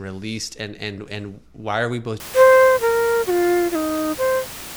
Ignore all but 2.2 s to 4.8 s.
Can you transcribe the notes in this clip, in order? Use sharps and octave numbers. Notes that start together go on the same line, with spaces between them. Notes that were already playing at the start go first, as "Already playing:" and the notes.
C5
A#4
F#4
F4
F4
D#4
C5